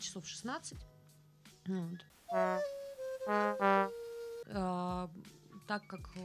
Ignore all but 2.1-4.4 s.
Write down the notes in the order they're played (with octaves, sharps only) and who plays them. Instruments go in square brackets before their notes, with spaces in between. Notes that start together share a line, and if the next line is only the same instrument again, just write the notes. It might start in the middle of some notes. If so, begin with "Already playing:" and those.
[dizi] F5
[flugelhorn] F#3 [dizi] E5
[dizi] D#5
D5
C#5
C5
C5
[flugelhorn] G#3 [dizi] B4
[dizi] C5
[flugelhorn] G3 [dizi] B4
[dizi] A#4